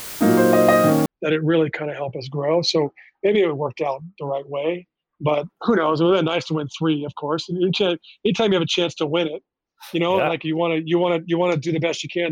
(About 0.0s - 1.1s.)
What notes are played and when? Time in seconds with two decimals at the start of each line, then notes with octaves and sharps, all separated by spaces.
0.21 A#2 F#3 A#3 D#4
0.37 C5
0.53 D#5
0.69 D#5
0.83 D#3 A#3 C#4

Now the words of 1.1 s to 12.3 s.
that it really kind of helped us grow. So maybe it worked out the right way, but who knows? It would have been nice to win three, of course. And anytime you have a chance to win it, you know, Yeah. like you want to, you want to, you want to do the best you can